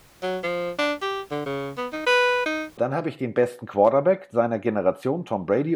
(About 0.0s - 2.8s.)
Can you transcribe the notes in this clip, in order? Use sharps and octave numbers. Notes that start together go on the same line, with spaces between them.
F#3
F3
D4
G4
D3
C#3
B3
D#4
B4
D#4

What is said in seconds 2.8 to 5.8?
dann habe ich den besten Quarterback seiner Generation, Tom Brady,